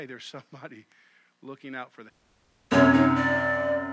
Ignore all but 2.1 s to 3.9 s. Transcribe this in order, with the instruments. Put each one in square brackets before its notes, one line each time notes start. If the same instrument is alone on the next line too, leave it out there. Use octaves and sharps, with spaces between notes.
[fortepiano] F#2 C3 [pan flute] C#5
[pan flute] D#4
D5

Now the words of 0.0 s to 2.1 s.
there's somebody looking out for the